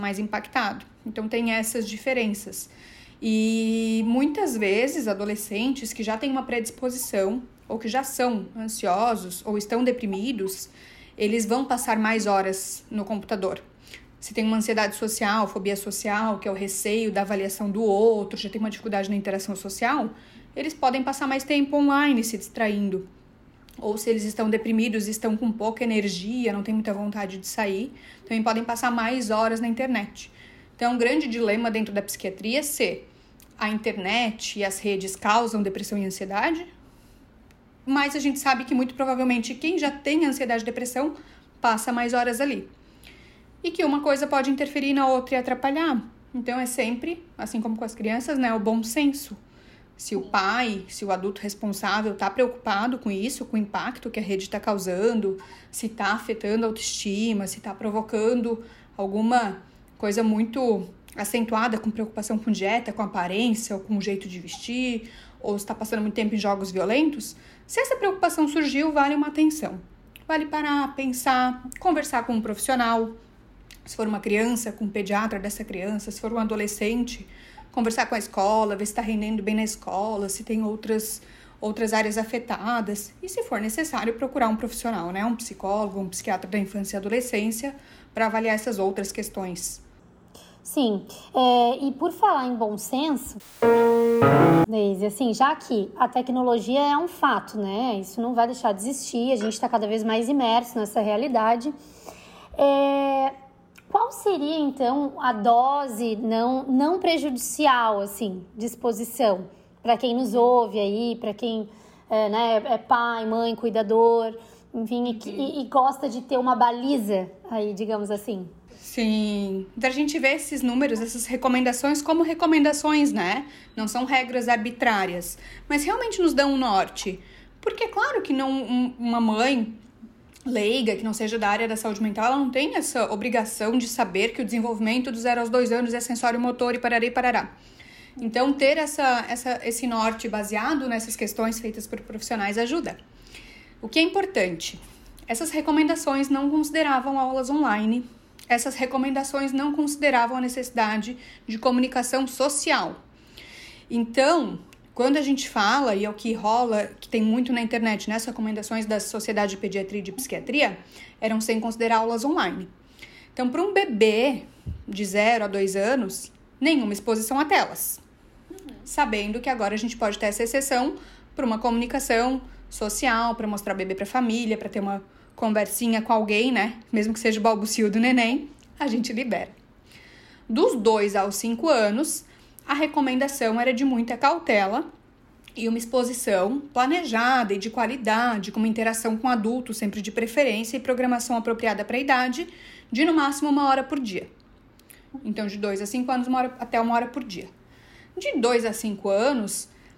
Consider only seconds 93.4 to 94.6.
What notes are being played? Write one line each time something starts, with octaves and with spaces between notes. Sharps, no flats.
A#3
C#3
D3
E3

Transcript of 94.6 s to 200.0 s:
Deise, assim, já que a tecnologia é um fato, né? Isso não vai deixar de existir, a gente está cada vez mais imerso nessa realidade. É, qual seria então a dose não, não prejudicial, assim, de exposição para quem nos ouve aí, para quem é, né, é pai, mãe, cuidador, enfim, e, e, e gosta de ter uma baliza aí, digamos assim? Sim, da gente ver esses números, essas recomendações como recomendações, né? Não são regras arbitrárias, mas realmente nos dão um norte. Porque é claro que não um, uma mãe leiga, que não seja da área da saúde mental, ela não tem essa obrigação de saber que o desenvolvimento do zero aos dois anos é sensório motor e parará e parará. Então, ter essa, essa, esse norte baseado nessas questões feitas por profissionais ajuda. O que é importante? Essas recomendações não consideravam aulas online essas recomendações não consideravam a necessidade de comunicação social. Então, quando a gente fala, e é o que rola, que tem muito na internet, nessas né, recomendações da Sociedade de Pediatria e de Psiquiatria, eram sem considerar aulas online. Então, para um bebê de 0 a 2 anos, nenhuma exposição a telas. Sabendo que agora a gente pode ter essa exceção para uma comunicação social, para mostrar o bebê para a família, para ter uma conversinha com alguém, né? Mesmo que seja o balbucio do neném, a gente libera. Dos 2 aos 5 anos, a recomendação era de muita cautela e uma exposição planejada e de qualidade, com uma interação com adultos, sempre de preferência, e programação apropriada para a idade, de no máximo uma hora por dia. Então, de 2 a 5 anos, uma hora, até uma hora por dia. De 2 a 5 anos,